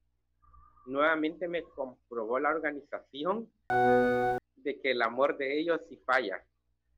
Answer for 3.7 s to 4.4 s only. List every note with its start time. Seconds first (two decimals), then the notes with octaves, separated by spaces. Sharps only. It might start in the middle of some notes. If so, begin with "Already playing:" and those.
Already playing: B2 F#5
3.84 B3
4.06 B2